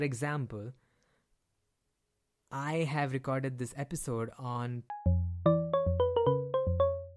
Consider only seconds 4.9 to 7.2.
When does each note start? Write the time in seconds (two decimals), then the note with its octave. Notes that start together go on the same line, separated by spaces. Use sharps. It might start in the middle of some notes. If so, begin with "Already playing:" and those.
Already playing: G#5
5.06 F2
5.46 E3 D5
5.73 C#5
5.86 F2
6.00 B4
6.16 A#4
6.26 C#3 B4
6.54 C5
6.67 F2
6.80 C#5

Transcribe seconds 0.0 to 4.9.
example, I have recorded this episode on